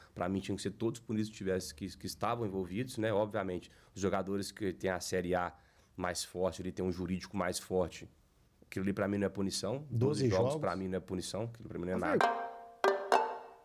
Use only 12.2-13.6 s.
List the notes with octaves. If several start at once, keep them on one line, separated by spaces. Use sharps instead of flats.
A#3 C4
G4 D5
A#4 F#5 A5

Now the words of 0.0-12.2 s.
Para mim, tinham que ser todos punidos que, tivesse, que, que estavam envolvidos. Né? Obviamente, os jogadores que têm a Série A mais forte, ele tem um jurídico mais forte. Aquilo ali, para mim, não é punição. 12 jogos, jogos para mim, não é punição. Aquilo para mim não é uma nada.